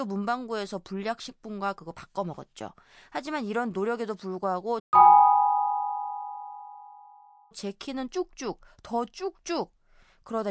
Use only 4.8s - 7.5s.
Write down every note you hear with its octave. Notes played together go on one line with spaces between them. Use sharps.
G5 G#5 B5 D#6